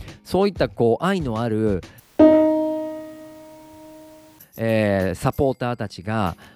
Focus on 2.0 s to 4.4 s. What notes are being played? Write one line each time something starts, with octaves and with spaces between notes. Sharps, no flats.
D#4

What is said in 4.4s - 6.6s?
えー、サポーターたちが